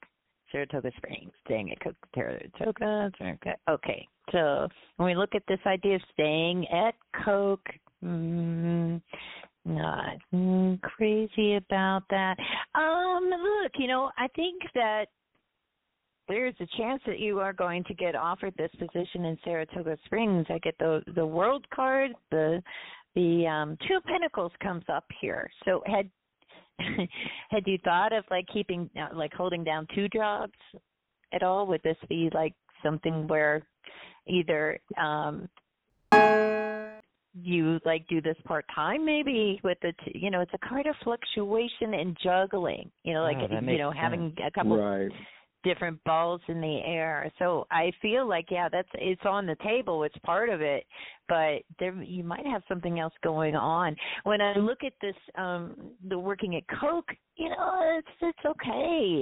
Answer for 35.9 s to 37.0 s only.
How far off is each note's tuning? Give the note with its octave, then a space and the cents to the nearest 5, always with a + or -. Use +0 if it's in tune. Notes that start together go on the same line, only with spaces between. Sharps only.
A3 -35 G#5 +0 C#6 +0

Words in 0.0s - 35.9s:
Saratoga Springs, staying at Coke, Saratoga, Saratoga. Okay. So when we look at this idea of staying at Coke, mm, not mm, crazy about that. Um, look, you know, I think that there's a chance that you are going to get offered this position in Saratoga Springs. I get the the world card, the the um two pentacles comes up here. So had had you thought of like keeping uh, like holding down two jobs at all? Would this be like something where either um